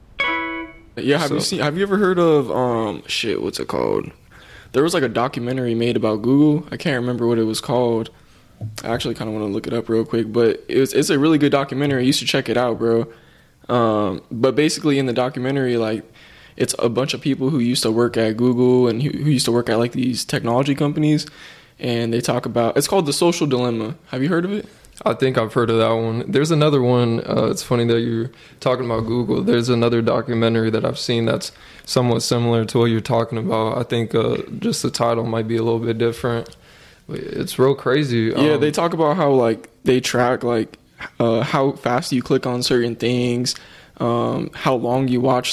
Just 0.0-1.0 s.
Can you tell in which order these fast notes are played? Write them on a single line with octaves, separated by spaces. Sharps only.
C#5 B4 E4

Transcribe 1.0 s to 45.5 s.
yeah. Have you seen? Have you ever heard of um shit? What's it called? There was like a documentary made about Google. I can't remember what it was called. I actually kind of want to look it up real quick, but it's it's a really good documentary. You should check it out, bro. Um, but basically, in the documentary, like it's a bunch of people who used to work at Google and who, who used to work at like these technology companies, and they talk about. It's called the Social Dilemma. Have you heard of it? I think I've heard of that one. There's another one. Uh, it's funny that you're talking about Google. There's another documentary that I've seen that's somewhat similar to what you're talking about. I think uh, just the title might be a little bit different. It's real crazy. Yeah, Um, they talk about how like they track like uh, how fast you click on certain things, um, how long you watch